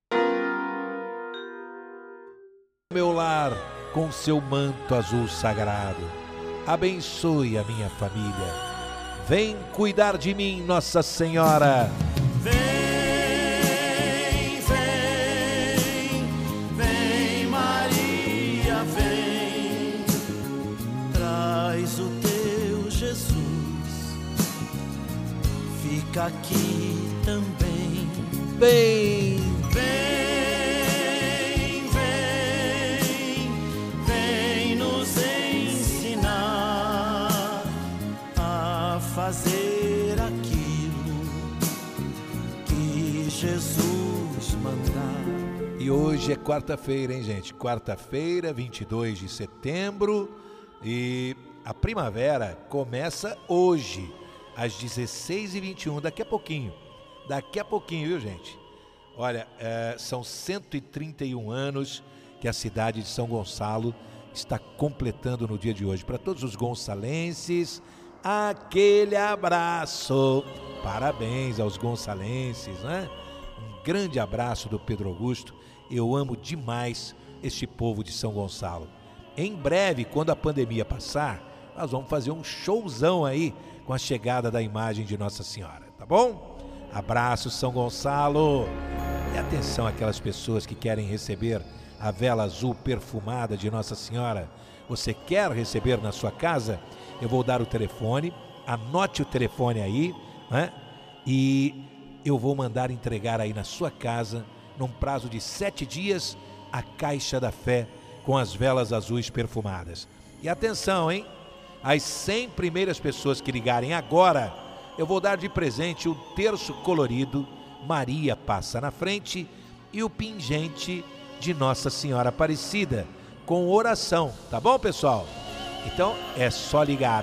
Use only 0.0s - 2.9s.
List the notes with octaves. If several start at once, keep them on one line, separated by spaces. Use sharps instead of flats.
G3 B3 C#4 F4 G4 A#4
G4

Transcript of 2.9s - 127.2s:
meu lar com seu manto azul sagrado. Abençoe a minha família. Vem cuidar de mim, Nossa Senhora. Vem, Jesus, fica aqui também. Vem, Vem, vem, vem nos ensinar a fazer aquilo que Jesus mandar. E hoje é quarta-feira, hein, gente? Quarta-feira, 22 de setembro. E a primavera começa hoje, às 16h21, daqui a pouquinho. Daqui a pouquinho, viu, gente? Olha, é, são 131 anos que a cidade de São Gonçalo está completando no dia de hoje. Para todos os gonçalenses, aquele abraço. Parabéns aos gonçalenses, né? Um grande abraço do Pedro Augusto. Eu amo demais este povo de São Gonçalo. Em breve, quando a pandemia passar, nós vamos fazer um showzão aí com a chegada da imagem de Nossa Senhora, tá bom? Abraço, São Gonçalo. E atenção àquelas pessoas que querem receber a vela azul perfumada de Nossa Senhora. Você quer receber na sua casa? Eu vou dar o telefone, anote o telefone aí, né? E eu vou mandar entregar aí na sua casa, num prazo de sete dias, a caixa da fé com as velas azuis perfumadas. E atenção, hein? As 100 primeiras pessoas que ligarem agora, eu vou dar de presente o terço colorido Maria Passa na Frente e o pingente de Nossa Senhora Aparecida, com oração, tá bom, pessoal? Então é só ligar,